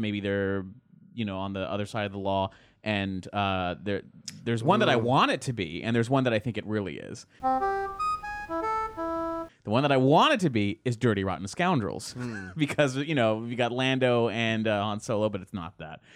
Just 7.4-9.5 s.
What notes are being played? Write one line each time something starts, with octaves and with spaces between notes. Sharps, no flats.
C4
G4
D#6
G#5
E4
A4
E4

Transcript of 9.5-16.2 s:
The one that I want it to be is Dirty Rotten Scoundrels, because you know we got Lando and uh, Han Solo, but it's not that.